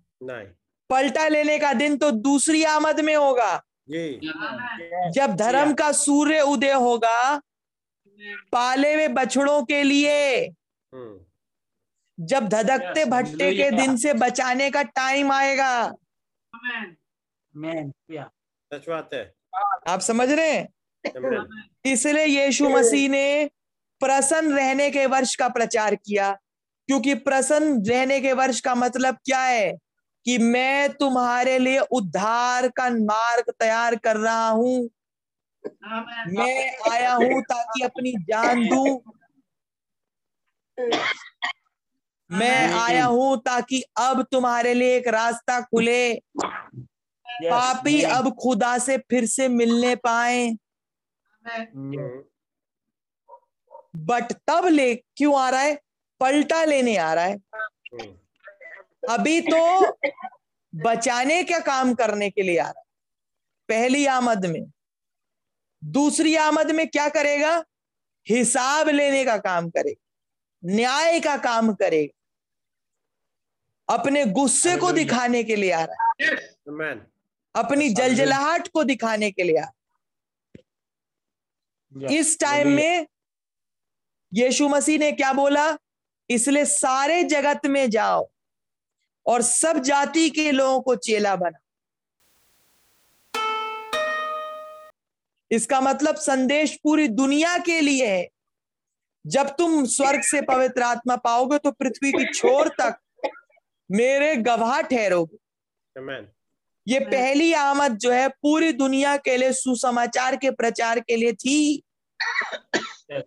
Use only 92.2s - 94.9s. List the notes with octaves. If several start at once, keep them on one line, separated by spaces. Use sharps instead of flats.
A4
D#5